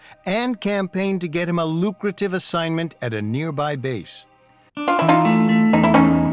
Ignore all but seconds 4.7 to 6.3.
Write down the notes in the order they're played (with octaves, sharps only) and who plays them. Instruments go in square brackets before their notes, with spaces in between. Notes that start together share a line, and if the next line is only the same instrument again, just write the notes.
[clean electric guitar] D4
[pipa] F4
[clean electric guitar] E3 [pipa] E4
[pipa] D#4 F4
[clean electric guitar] A3
A3
[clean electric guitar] E2 [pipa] D#4
[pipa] E4
[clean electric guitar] E2 [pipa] C#4 D#4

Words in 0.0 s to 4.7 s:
and campaigned to get him a lucrative assignment at a nearby base.